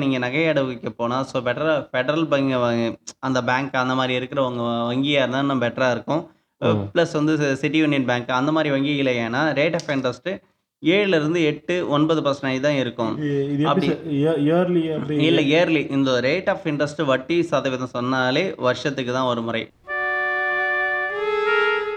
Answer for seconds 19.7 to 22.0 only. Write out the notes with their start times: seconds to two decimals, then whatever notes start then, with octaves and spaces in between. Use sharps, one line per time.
19.89 F#4 D5
21.13 G#4 A4
21.46 A#4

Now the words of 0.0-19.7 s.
நீங்கள் நகை அடகுக்கு போனால் ஸோ பெட்டராக ஃபெடரல் பேங்க் அந்த பேங்க் அந்த மாதிரி இருக்கிறவங்க வங்கியாக இருந்தால் இன்னும் பெட்டராக இருக்கும். ப்ளஸ் வந்து சிட்டி யூனியன் பேங்க் அந்த மாதிரி வங்கிகளை ஏன்னா ரேட் ஆஃப் இன்ட்ரெஸ்ட்டு ஏழுலேருந்து எட்டு ஒன்பது பர்சன்டேஜ் தான் இருக்கும். இயர்லி இல்லை இயர்லி இந்த ரேட் ஆஃப் இன்ட்ரெஸ்ட் வட்டி சதவீதம் சொன்னாலே வருஷத்துக்கு தான் ஒரு முறை.